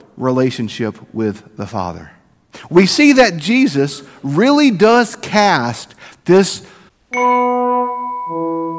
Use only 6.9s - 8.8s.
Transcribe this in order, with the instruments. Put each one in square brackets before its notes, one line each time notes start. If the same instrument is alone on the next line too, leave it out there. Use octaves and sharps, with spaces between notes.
[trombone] B3 [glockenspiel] B5 C#7
[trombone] E3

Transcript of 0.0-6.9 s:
relationship with the Father we see that Jesus really does cast this